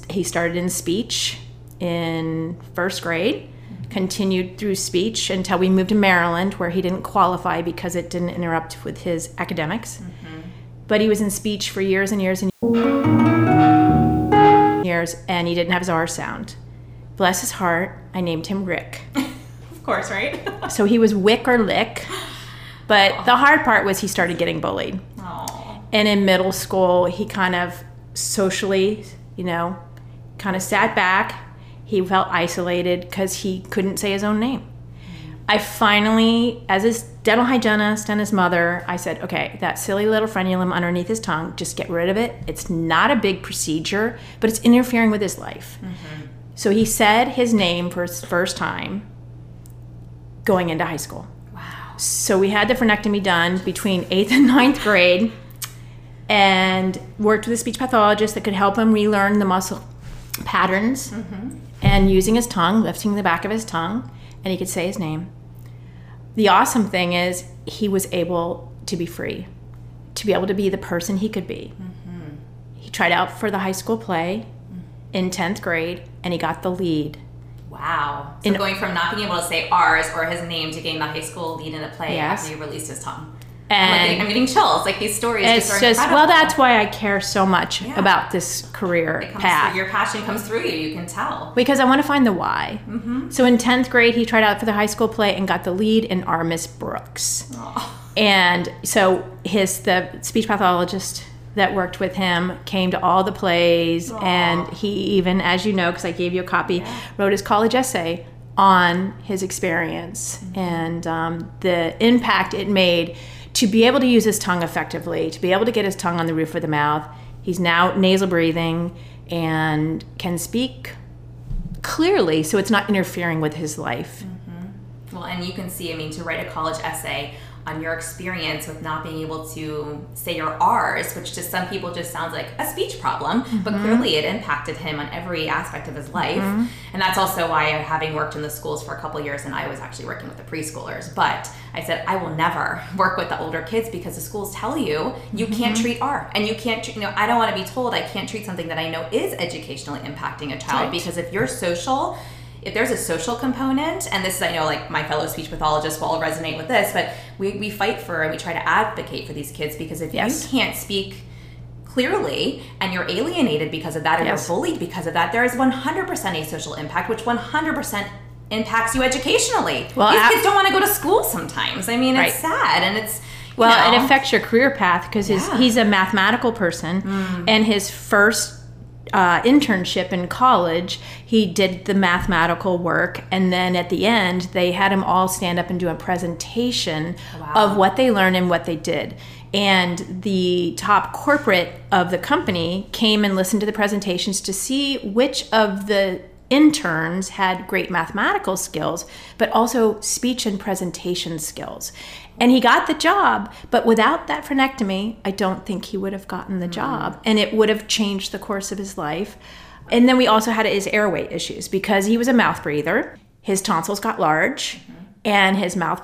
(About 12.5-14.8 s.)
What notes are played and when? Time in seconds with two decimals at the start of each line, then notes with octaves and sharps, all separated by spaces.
12.62 A#3
12.83 C#4
13.04 A#2 D#4
13.19 D#4
13.26 E4
13.47 D#3 F#4
13.89 D#2
14.32 D#3 G#4